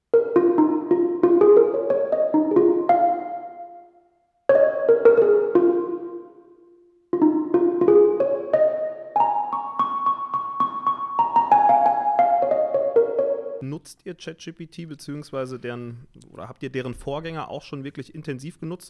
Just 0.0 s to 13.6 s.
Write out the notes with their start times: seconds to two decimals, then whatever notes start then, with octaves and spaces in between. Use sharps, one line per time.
0.14 A#4
0.36 F4
0.58 D#4
0.91 F4
1.23 F4
1.41 G#4
1.57 A#4
1.74 C#5
1.90 C#5
2.12 D#5
2.34 D#4
2.51 G#4
2.56 F4
2.89 F5
4.49 C#5
4.55 D#5
4.89 A#4
5.05 A#4
5.17 A#4
5.22 G#4
5.55 F4
7.13 F4
7.22 D#4
7.54 F4
7.81 F4
7.88 G#4
8.20 C#5
8.54 D#5
9.16 G#5
9.20 A#5
9.53 C#6
9.79 C#6
10.06 C#6
10.34 C#6
10.60 C#6
10.87 C#6
11.19 A#5
11.36 A#5
11.52 G#5
11.69 F5
11.86 G#5
12.19 F5
12.42 C#5
12.51 D#5
12.74 C#5
12.96 A#4
13.19 C#5